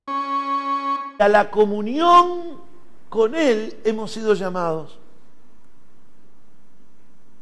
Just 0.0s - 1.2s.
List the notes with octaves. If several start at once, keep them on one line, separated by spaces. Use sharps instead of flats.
C#4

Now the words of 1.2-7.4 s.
a la comunión con Él hemos sido llamados.